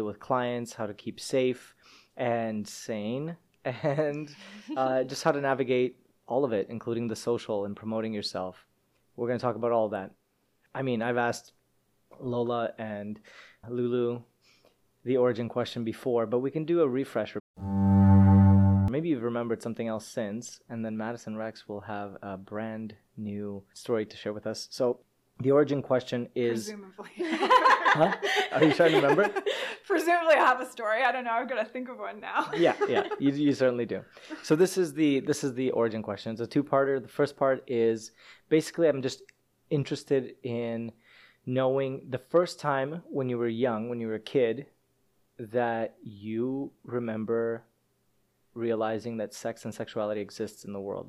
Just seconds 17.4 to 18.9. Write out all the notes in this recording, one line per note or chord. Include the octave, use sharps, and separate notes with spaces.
G2